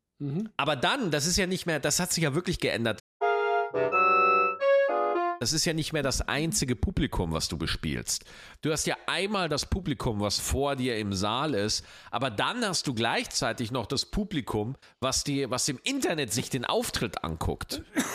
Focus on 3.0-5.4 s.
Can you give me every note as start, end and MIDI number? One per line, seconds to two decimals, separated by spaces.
3.22 3.64 68
3.22 3.64 70
3.22 3.64 77
3.74 3.87 40
3.74 3.87 43
3.74 3.87 48
3.92 4.51 43
3.92 4.51 54
3.92 4.51 88
4.61 4.85 73
4.89 5.11 59
4.89 5.11 62
4.89 5.11 65
4.89 5.11 68
5.15 5.31 65